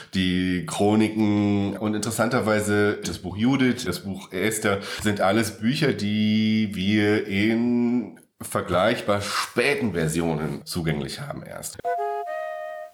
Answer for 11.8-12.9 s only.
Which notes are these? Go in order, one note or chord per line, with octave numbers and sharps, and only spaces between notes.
B4 F5
G#4
D#5